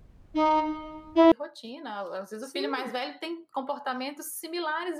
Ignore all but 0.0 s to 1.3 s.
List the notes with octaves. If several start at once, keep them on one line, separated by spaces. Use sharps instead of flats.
D#4
E4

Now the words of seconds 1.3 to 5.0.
rotina. Às vezes o filho Sim. mais velho tem comportamentos similares